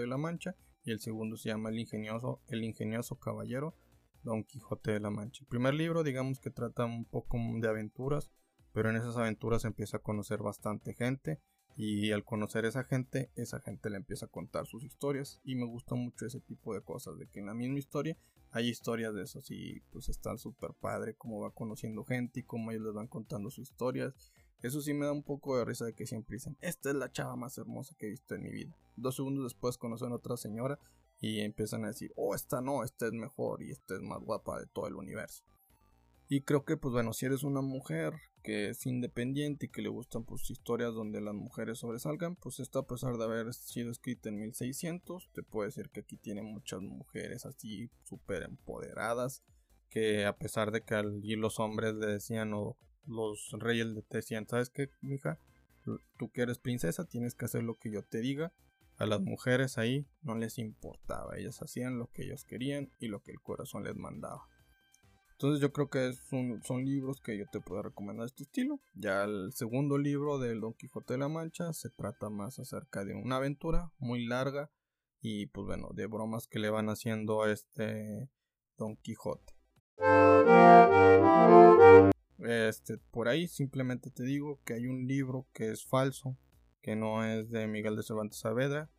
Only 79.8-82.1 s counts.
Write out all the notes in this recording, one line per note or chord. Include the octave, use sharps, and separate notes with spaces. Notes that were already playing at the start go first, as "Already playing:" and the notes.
G2 A4 C5
F3 A#3 G4 A#4
G2 G4 A#4
E4 G4
F3 A#3
F4 A4
G2 G4 A#4
G4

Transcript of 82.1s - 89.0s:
Este, por ahí simplemente te digo que hay un libro que es falso, que no es de Miguel de Cervantes Saavedra